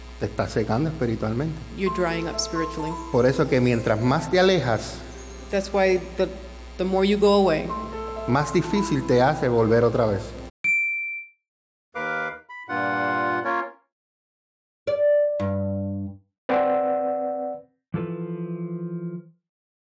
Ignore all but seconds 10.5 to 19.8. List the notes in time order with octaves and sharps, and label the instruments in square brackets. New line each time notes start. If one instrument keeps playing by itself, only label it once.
[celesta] D7
[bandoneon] D#2 A#4 B4 F5 D6
B5
G2 A#2 F4 F#5
A#3 C#4 F4 A#4 C#5
[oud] D5
G2
[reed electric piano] C4 B4 D5 F#5 E6
[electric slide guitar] E3 F3 A4 B4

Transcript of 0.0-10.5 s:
te estás secando espiritualmente. you're drying up spiritually. Por eso que mientras más te alejas, That's why the, the more you go away, más difícil te hace volver otra vez.